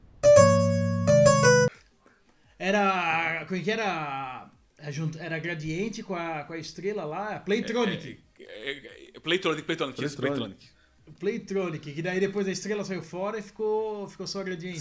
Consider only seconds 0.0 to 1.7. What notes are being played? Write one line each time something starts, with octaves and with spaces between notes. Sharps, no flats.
D5
G#2 F3 A#3 C#5
C3 D#3 G#3 D5
C#5
B4